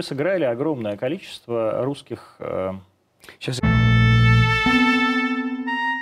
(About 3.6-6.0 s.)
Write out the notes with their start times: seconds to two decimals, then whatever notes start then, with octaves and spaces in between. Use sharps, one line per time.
3.63 A#1 E3 A3 A4
4.66 B3 C4
5.67 A#5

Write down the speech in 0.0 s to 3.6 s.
сыграли огромное количество русских... э, Сейчас